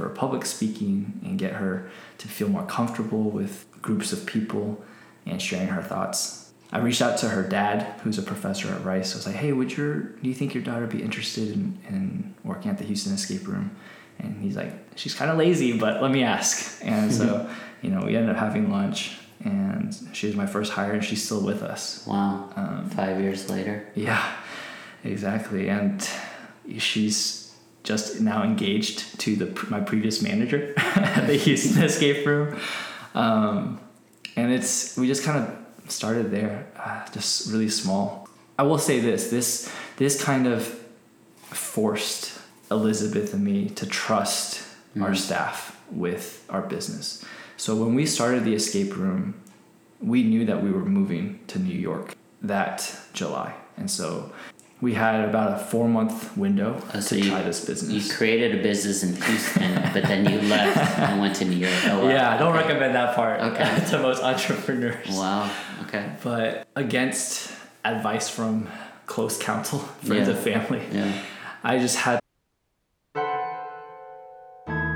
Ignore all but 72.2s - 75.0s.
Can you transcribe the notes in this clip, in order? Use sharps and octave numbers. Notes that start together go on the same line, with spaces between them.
A4 B4 C5 F#5
D#2 A3 E4 G#6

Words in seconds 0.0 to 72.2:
her public speaking and get her to feel more comfortable with groups of people and sharing her thoughts I reached out to her dad, who's a professor at Rice. I was like, "Hey, would your do you think your daughter would be interested in, in working at the Houston Escape Room?" And he's like, "She's kind of lazy, but let me ask." And so, you know, we ended up having lunch, and she was my first hire, and she's still with us. Wow! Um, Five years later. Yeah, exactly, and she's just now engaged to the my previous manager at the Houston Escape Room, um, and it's we just kind of started there, uh, just really small. I will say this: this this kind of forced Elizabeth and me to trust mm-hmm. our staff with our business. So when we started the escape room, we knew that we were moving to New York that July, and so we had about a four month window oh, so to you, try this business. You created a business in Houston, but then you left and went to New York. Oh, wow. Yeah, I don't okay. recommend that part okay. to most entrepreneurs. Wow. Okay. But against advice from close counsel, friends yeah. and family, yeah. I just had